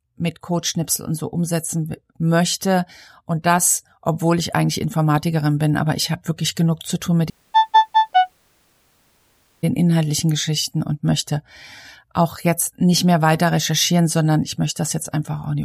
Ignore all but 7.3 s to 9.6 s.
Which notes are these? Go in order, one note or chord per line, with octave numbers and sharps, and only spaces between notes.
A5
A5
A5
F#5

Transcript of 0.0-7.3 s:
mit Codeschnipsel und so umsetzen möchte. Und das, obwohl ich eigentlich Informatikerin bin, aber ich habe wirklich genug zu tun mit